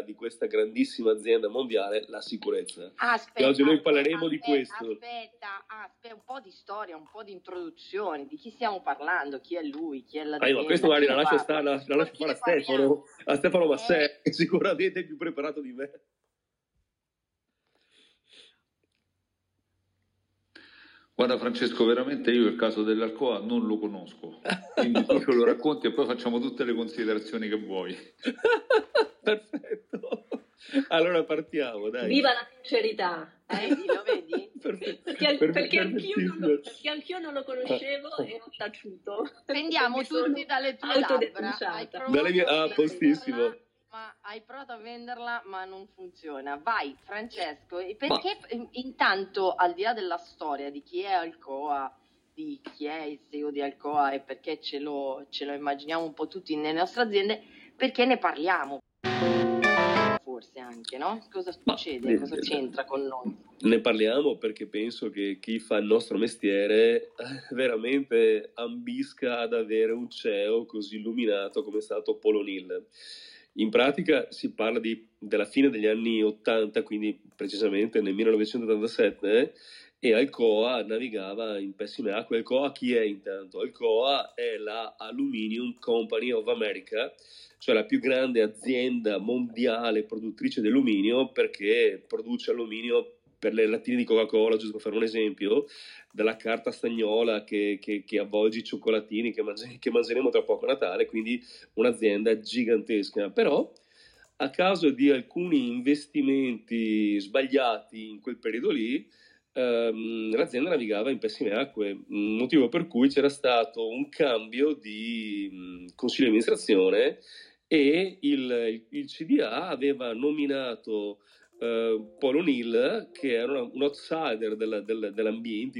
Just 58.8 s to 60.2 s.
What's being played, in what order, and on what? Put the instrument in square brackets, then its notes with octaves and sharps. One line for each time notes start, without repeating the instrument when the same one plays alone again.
[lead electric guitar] A2 C3 [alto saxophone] F#4
[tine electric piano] A#3 F4 C5
[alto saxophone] G#3 [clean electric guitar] D5 [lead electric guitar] F#5
[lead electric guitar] G#2 G3 [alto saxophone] F3 [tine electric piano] E5 A5 B5
[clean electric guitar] C3 G#3 E4 [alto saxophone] A4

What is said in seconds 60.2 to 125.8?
forse anche, no? Cosa Ma- succede? Cosa c'entra con noi? Ne parliamo perché penso che chi fa il nostro mestiere eh, veramente ambisca ad avere un CEO così illuminato come è stato Polonil. In pratica si parla di- della fine degli anni 80, quindi precisamente nel 1987, e Alcoa navigava in pessime acque. Alcoa chi è intanto? Alcoa è la Aluminium Company of America, cioè la più grande azienda mondiale produttrice di alluminio perché produce alluminio per le lattine di Coca-Cola, giusto per fare un esempio, dalla carta stagnola che, che- che avvolge i cioccolatini che, mangi- che mangeremo tra poco a Natale, quindi un'azienda gigantesca. Però a causa di alcuni investimenti sbagliati in quel periodo lì, ehm, l'azienda navigava in pessime acque, motivo per cui c'era stato un cambio di mh, consiglio di amministrazione e il, il CDA aveva nominato eh, Paul O'Neill, che era un outsider del- del- dell'ambiente